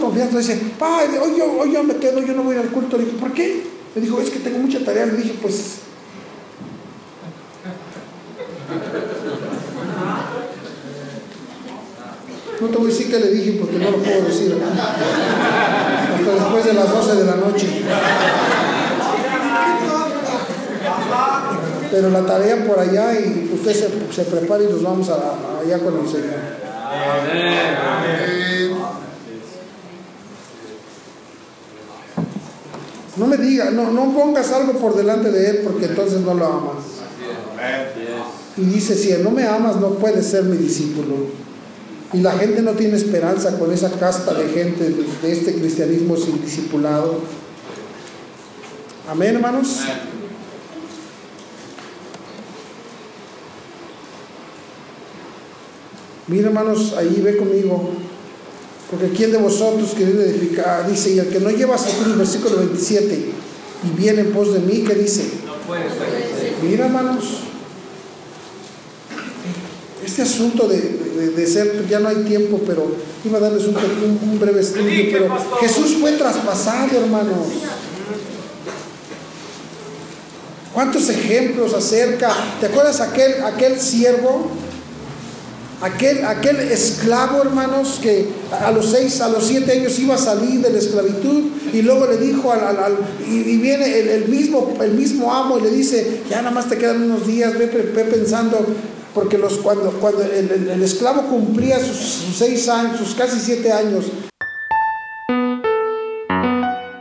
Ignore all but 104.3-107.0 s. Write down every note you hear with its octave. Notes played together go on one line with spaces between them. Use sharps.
A6
A5
B3
A4
F#2
B3
F#5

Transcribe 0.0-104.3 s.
confianza dice, padre, hoy yo, hoy yo me quedo, yo no voy al culto. Le dije, ¿por qué? Me dijo, es que tengo mucha tarea. Le dije, pues. No te voy a decir qué le dije porque no lo puedo decir. Hasta después de las 12 de la noche. Pero la tarea por allá y usted se, se prepara y nos vamos a, allá con el Señor. Amén. No me diga, no, no pongas algo por delante de Él porque entonces no lo amas. Y dice, si no me amas, no puedes ser mi discípulo. Y la gente no tiene esperanza con esa casta de gente de este cristianismo sin discipulado. Amén, hermanos. Mira, hermanos, ahí ve conmigo. Porque quien de vosotros quiere edificar, dice, y el que no lleva su cruz, versículo 27, y viene en pos de mí, ¿qué dice? No puede ser. Mira, hermanos, este asunto de, ser, ya no hay tiempo, pero iba a darles un, un breve estudio, pero Jesús fue traspasado, hermanos. ¿Cuántos ejemplos acerca? ¿Te acuerdas aquel, aquel siervo? Aquel, aquel esclavo, hermanos, que a los seis, a los siete años iba a salir de la esclavitud y luego le dijo al, y, viene el, mismo, el mismo amo y le dice, ya nada más te quedan unos días, ve, ve pensando, porque los, cuando, cuando el, esclavo cumplía sus, seis años, sus casi siete años